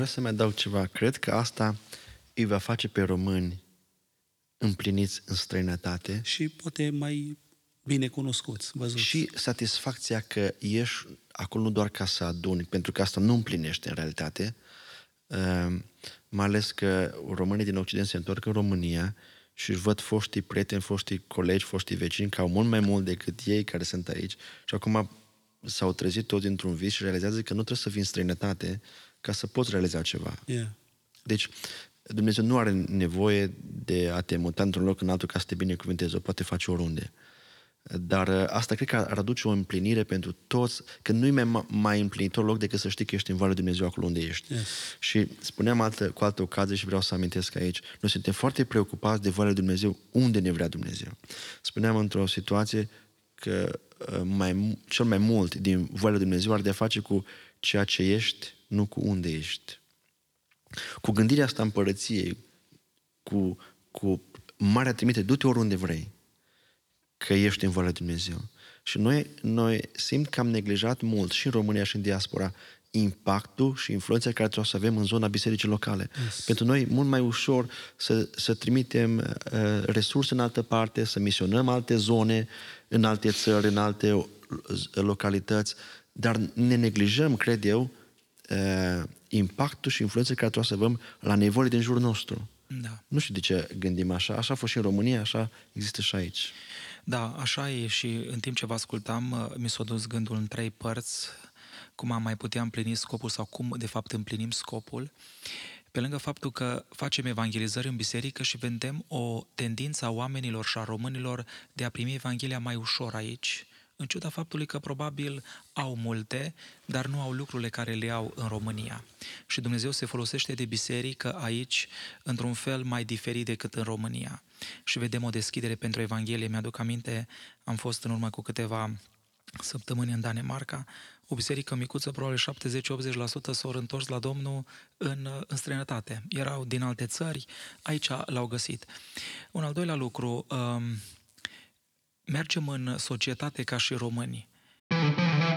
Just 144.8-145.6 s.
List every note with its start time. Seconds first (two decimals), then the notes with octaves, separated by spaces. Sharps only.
144.91 E3
145.02 D3
145.18 F3
145.26 E3
145.32 D3
145.40 E3